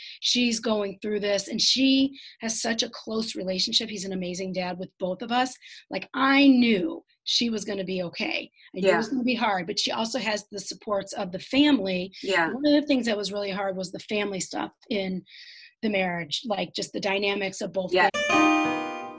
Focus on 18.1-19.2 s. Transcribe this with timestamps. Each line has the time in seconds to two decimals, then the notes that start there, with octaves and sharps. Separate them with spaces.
18.14 D5
18.30 D#4 F4 G4 D#5
18.64 B3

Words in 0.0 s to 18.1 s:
she's going through this and she has such a close relationship he's an amazing dad with both of us like i knew she was going to be okay. I knew yeah. it was going to be hard but she also has the supports of the family. Yeah. One of the things that was really hard was the family stuff in the marriage like just the dynamics of both yes.